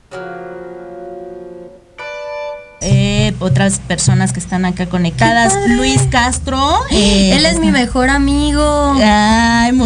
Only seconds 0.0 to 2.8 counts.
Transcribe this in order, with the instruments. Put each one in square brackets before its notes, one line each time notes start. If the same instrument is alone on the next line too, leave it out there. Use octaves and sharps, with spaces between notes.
[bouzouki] C#3 F#3 A#3 [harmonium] F3
[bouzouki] B4 [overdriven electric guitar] D5 [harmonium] A5